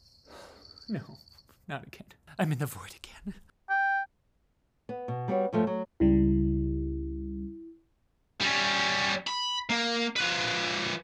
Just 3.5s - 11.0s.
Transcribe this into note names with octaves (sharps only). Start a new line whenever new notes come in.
G5
B3
B2
G3 B3 F#4 C#5
G2 F3 A3
F#3
C#2 C#3 G3 E4
G3 C#4
B5
A#3
F3 B4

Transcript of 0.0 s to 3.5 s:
No, not again. I'm in the void again.